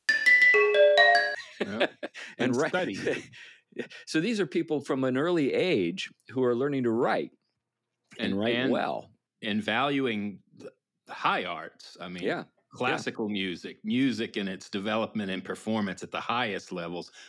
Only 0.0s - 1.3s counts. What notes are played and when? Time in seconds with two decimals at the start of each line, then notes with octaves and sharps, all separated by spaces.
0.09 A6
0.26 B6
0.42 B6
0.54 G#4
0.74 D5
0.98 F5
1.15 G#6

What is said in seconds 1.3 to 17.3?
yeah. and, and study. so these are people from an early age who are learning to write and, and write and, well and valuing the high arts. I mean, yeah. Classical yeah. music, music in its development and performance at the highest levels,